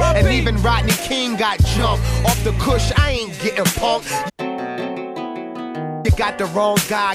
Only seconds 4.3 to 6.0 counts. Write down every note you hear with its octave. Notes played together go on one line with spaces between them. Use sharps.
F#3 A3 C4
B2
F#3 A3 C4
F#3
B3 E4
F#3
B3 E4
D#3